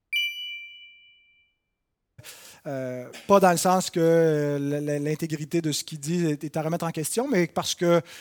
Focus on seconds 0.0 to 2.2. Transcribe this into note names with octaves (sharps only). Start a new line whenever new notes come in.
D7 F#7